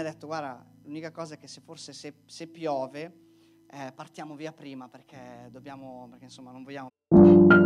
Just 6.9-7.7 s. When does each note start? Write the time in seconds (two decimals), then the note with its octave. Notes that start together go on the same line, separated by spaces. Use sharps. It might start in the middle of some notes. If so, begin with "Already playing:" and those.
7.11 G2 F3
7.50 F6